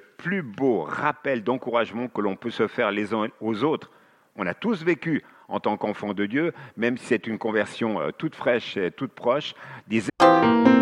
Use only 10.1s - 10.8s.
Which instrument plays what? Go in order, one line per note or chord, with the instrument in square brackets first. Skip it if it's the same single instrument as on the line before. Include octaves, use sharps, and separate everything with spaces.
[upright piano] E3 [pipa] F3 C4 G4
[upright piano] A#3
C4